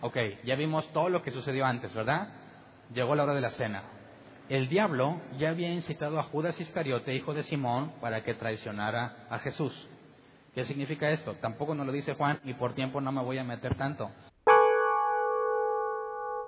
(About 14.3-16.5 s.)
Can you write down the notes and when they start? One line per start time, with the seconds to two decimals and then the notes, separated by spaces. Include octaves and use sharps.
14.47 A4 B4 G#5 C#6 D6 F#6